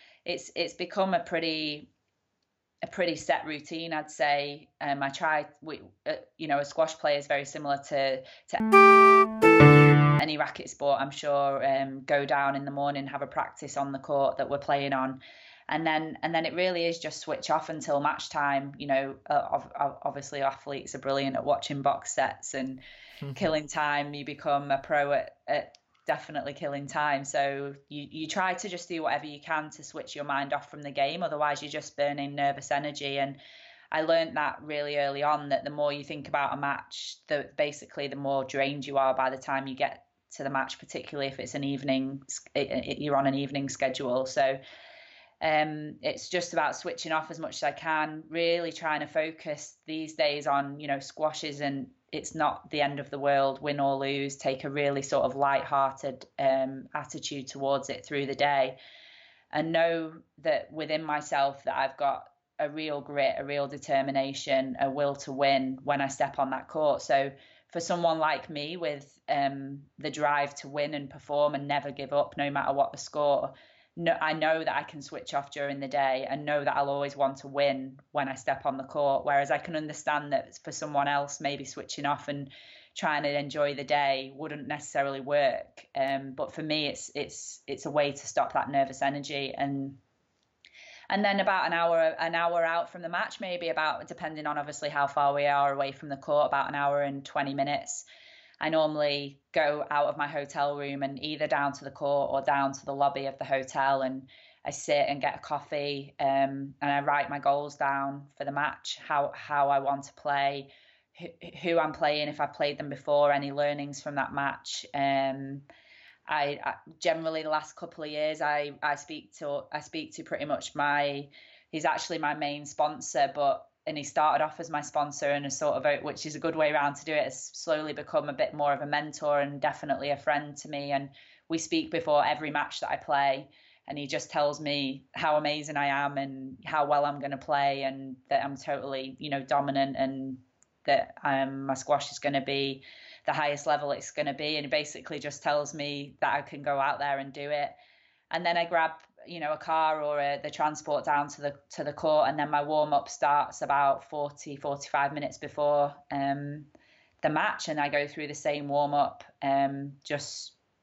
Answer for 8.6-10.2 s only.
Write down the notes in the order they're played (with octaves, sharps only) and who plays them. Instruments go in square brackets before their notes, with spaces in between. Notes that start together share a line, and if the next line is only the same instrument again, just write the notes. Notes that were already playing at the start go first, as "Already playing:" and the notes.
Already playing: [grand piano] A3
[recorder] G4
[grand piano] E3 [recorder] A4
[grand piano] D3